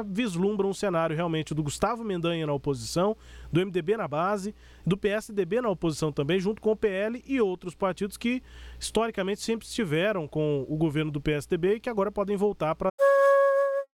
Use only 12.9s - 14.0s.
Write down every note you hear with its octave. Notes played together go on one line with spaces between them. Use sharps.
C#5